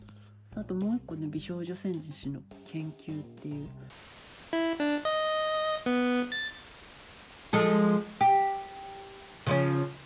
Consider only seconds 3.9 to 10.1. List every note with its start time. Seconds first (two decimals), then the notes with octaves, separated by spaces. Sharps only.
4.53 E4
4.80 D4
5.05 D#5
5.86 B3
6.32 A6
7.53 F3 G#3 A4
8.21 G4
9.47 C#3 F3 C#4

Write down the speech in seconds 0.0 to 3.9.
たあともう一個ね美少女戦士の研究っていう